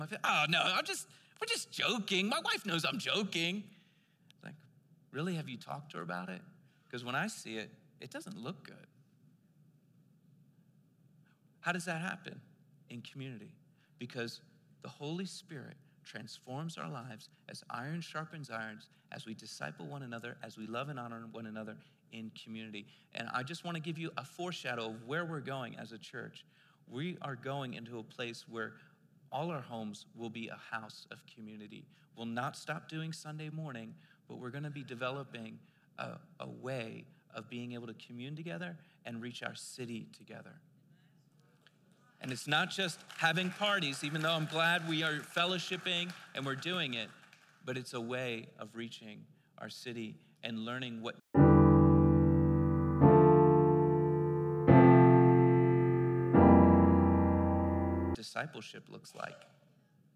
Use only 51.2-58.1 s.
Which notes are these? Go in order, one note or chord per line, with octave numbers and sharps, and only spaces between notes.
E2 D3 G3
D3 F3 A3
C3 F3 A3
F2 E3 G3 A#3